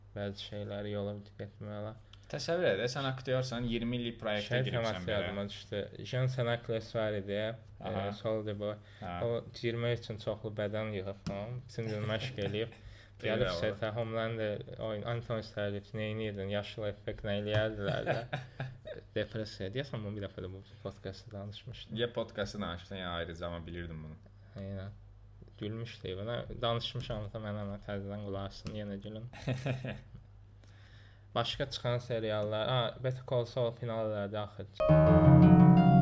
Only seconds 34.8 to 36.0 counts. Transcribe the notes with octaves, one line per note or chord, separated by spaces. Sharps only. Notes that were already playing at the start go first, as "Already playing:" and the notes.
Already playing: C#5 D#5
D#2
F2
C#3
F#3
C#3
F5